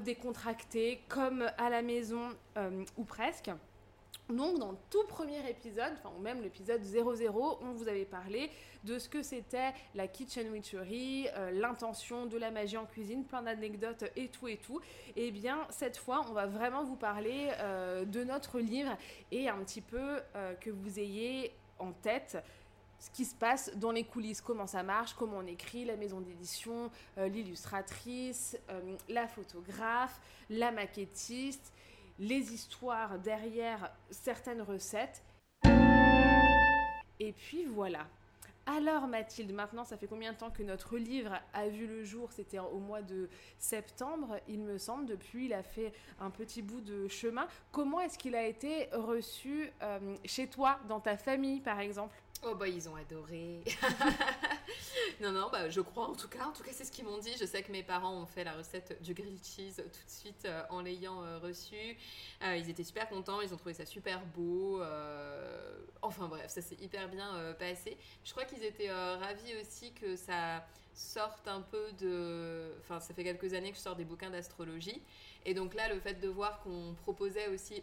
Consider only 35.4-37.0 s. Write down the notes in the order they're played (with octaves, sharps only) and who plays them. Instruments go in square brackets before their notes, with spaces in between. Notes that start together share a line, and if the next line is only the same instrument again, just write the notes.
[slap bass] A#1 E3 A#3 [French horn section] C4 C#4 [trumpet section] A5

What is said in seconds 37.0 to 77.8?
Et puis voilà. Alors Mathilde, maintenant ça fait combien de temps que notre livre a vu le jour? C'était au mois de septembre, il me semble. Depuis, il a fait un petit bout de chemin. Comment est-ce qu'il a été reçu euh, chez toi, dans ta famille par exemple? Oh bah ils ont adoré. non non bah je crois en tout cas. En tout cas c'est ce qu'ils m'ont dit. Je sais que mes parents ont fait la recette du grilled cheese tout de suite euh, en l'ayant euh, reçu. Euh, ils étaient super contents. Ils ont trouvé ça super beau. euh, Enfin bref ça s'est hyper bien passé. Je crois qu'ils étaient ravis aussi que ça sorte un peu de... Enfin ça fait quelques années que je sors des bouquins d'astrologie. Et donc là le fait de voir qu'on proposait aussi